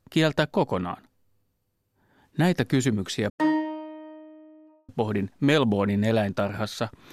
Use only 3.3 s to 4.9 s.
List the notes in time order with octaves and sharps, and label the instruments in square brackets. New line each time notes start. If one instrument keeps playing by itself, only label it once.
[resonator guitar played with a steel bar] D#4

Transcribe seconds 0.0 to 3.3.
kieltää kokonaan? Näitä kysymyksiä